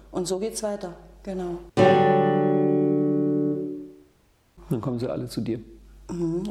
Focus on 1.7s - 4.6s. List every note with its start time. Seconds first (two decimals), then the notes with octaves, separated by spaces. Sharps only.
1.77 D3 F#3 G3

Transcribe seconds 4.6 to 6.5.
Dann kommen sie alle zu dir. Mhm.